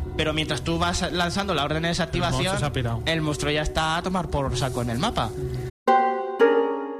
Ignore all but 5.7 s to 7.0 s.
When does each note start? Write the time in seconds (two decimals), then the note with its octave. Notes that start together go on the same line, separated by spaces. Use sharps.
5.87 F#4 G4 C5
6.39 C#4 D4 G#4 A#4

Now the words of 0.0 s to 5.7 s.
Pero mientras tú vas lanzando la orden de desactivación, monstruo el monstruo ya está a tomar por saco en el mapa.